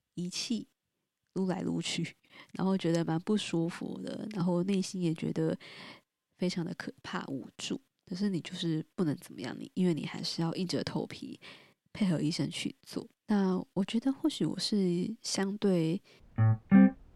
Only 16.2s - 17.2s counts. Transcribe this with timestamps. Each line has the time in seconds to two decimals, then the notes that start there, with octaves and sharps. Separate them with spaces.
16.38 A2
16.72 G3 C4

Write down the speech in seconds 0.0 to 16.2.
仪器撸来撸去，然后觉得蛮不舒服的，然后内心也觉得非常的可怕无助。可是你就是不能怎么样，你因为你还是要硬着头皮配合医生去做。那我觉得或许我是相对